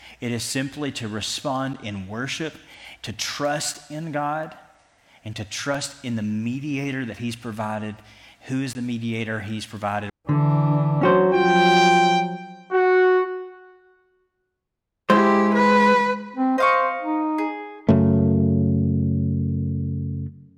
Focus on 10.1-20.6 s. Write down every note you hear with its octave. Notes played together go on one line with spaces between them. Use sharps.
D3 E3 D4
F#3 C#4 F#4 C5
F3 F#3 F4 G5
F#4
G#3 E4 G4 C5
B4
C4
C5 D#5 F5 C#6
D#4
G#4
F#2 C#3 A3